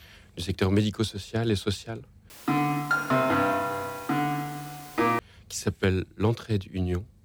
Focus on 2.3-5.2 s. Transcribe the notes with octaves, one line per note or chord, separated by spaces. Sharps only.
D3
F6
C3
G2
D3
A#2